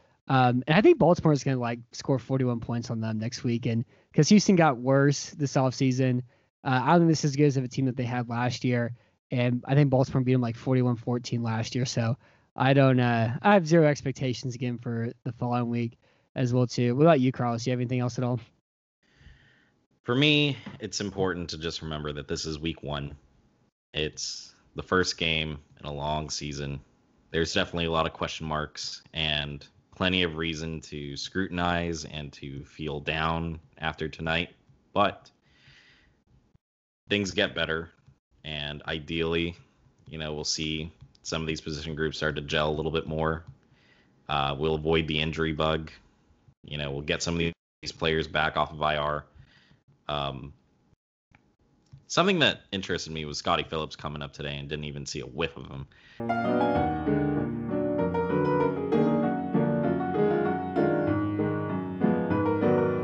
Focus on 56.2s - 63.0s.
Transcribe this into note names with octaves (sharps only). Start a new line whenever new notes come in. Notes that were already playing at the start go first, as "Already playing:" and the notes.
Already playing: A#2
F5
F#3 B3 D4 D#5
G#5
D#2 F#5
D3 G#3
A#2
F#3 D4
F2 A#4
A#4
D3 F#3 B4
B4
F#2 A#4
G#4
D#3 A#3 D4 G#4
G#4
F#2 F#4
D3 F3 A#3 D4
F#2 F4
F#4
D#3 G#3 G#4
F4
F#2 F#4
D#3 G#3 D4 F4
G#2
D#3 G#3
F#2
F3 G#3 B3
G#2 B4
A#4
D#3 F#3 B3 D5
A#4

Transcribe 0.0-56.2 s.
Um, and I think Baltimore is going to like score 41 points on them next week. And because Houston got worse this offseason, uh, I don't think this is as good as of a team that they had last year. And I think Baltimore beat them like 41 14 last year. So I don't, uh, I have zero expectations again for the following week as well, too. What about you, Carlos? Do you have anything else at all? For me, it's important to just remember that this is week one. It's the first game in a long season. There's definitely a lot of question marks and plenty of reason to scrutinize and to feel down after tonight. But things get better. And ideally, you know, we'll see some of these position groups start to gel a little bit more. Uh, we'll avoid the injury bug. You know, we'll get some of these players back off of IR. Um, something that interested me was Scottie Phillips coming up today and didn't even see a whiff of him.